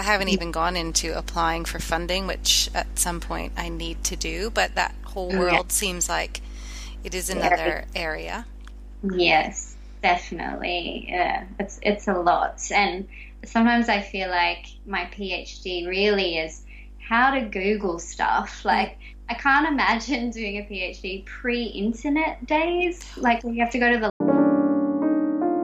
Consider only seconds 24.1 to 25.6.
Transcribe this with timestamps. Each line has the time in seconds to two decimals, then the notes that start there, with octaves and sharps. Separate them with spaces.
24.20 G2 E3 G3 A#3 D4
24.28 C#4
24.38 D4
25.02 D#4
25.41 F4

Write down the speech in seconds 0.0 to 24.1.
I haven't even gone into applying for funding, which at some point I need to do, but that whole oh, world yeah. seems like it is another yeah. area. Yes, definitely. Yeah, it's it's a lot, and sometimes I feel like my PhD really is how to Google stuff. Like I can't imagine doing a PhD pre-internet days, like we have to go to the